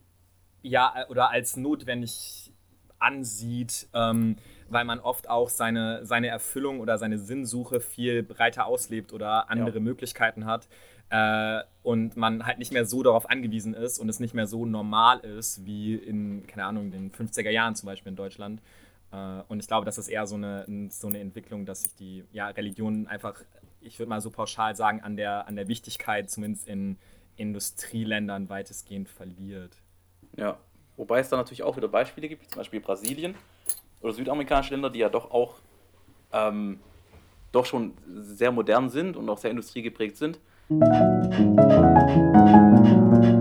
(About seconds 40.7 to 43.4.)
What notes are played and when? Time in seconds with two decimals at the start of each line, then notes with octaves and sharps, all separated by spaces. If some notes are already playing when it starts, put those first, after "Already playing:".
Already playing: D#3
40.81 A#2 E5
40.90 F#5
41.00 F#3 E5
41.19 F#3
41.38 G#2
41.57 C#3 E5
41.70 D#5
41.77 E2
41.83 F#5
41.96 C#3 G#5
42.15 E3
42.34 G#2 F#5
42.53 G#2 G#5
42.72 A#2
42.92 F#3
43.11 A#2